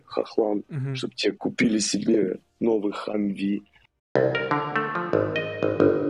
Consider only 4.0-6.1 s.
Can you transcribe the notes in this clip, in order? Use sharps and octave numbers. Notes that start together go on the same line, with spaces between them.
C2
A#4
D3
A3
F3
G#1
D#5
G#1
G1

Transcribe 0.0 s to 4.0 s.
хохлам, угу. чтобы те купили себе новый хамви